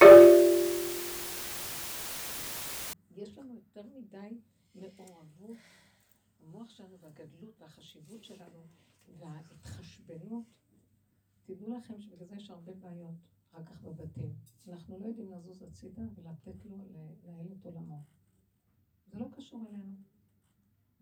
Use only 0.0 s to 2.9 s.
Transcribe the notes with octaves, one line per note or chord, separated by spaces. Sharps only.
F4 G4 G#4 C#5 D5 E5